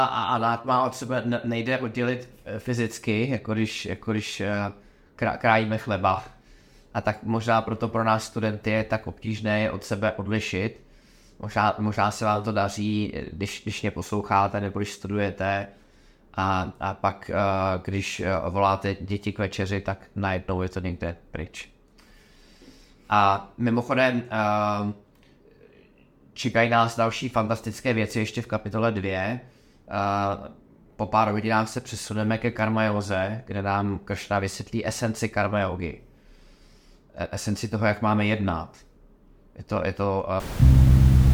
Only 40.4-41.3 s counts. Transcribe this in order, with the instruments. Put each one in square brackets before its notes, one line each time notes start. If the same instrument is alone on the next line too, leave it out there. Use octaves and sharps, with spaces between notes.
[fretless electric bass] D1 C2